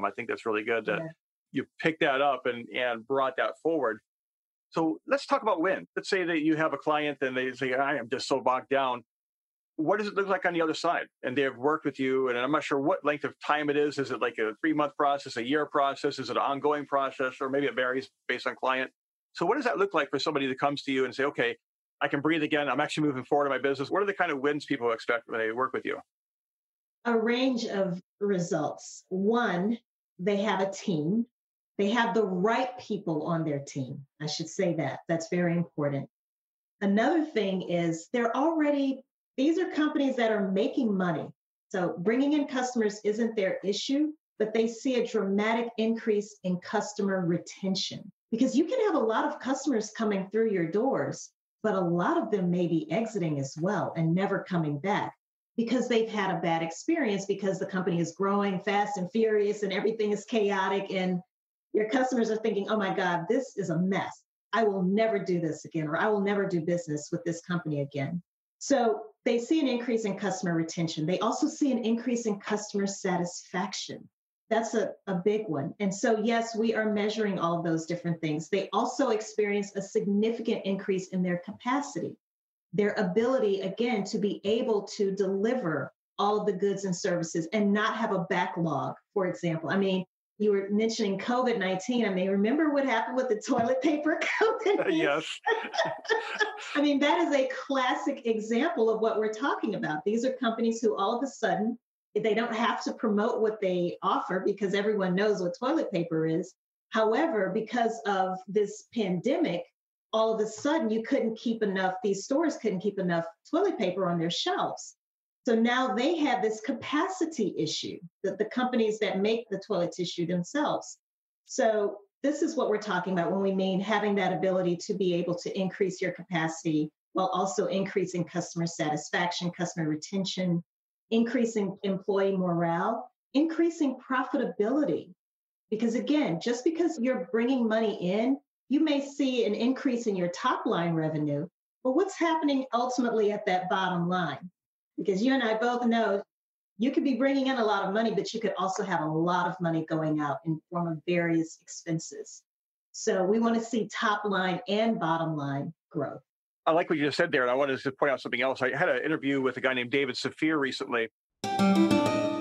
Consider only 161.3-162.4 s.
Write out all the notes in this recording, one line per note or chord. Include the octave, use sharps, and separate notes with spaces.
G4
G3
E4
D4
D#5